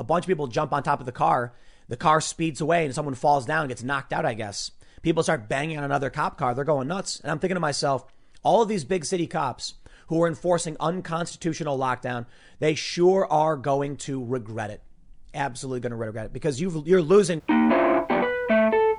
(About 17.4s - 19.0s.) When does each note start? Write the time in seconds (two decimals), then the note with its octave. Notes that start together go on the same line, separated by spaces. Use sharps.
17.49 A#3 D#4
17.69 D3 C#4 E4 F4 C5
18.10 D#3 F3 G3 B3 G4
18.22 B4
18.50 A3 E5
18.72 A4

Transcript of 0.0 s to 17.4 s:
bunch of people jump on top of the car. The car speeds away and someone falls down, gets knocked out, I guess. People start banging on another cop car. They're going nuts. And I'm thinking to myself, all of these big city cops who are enforcing unconstitutional lockdown, they sure are going to regret it. Absolutely going to regret it because you are losing